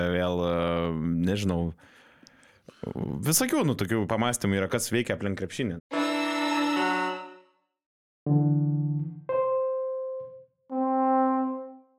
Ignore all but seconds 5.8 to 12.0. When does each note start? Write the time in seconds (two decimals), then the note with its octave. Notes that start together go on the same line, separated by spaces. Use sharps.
5.93 E3 D4 A#5 E6
6.76 F#3
8.26 D3 E3
9.29 C5
10.72 C4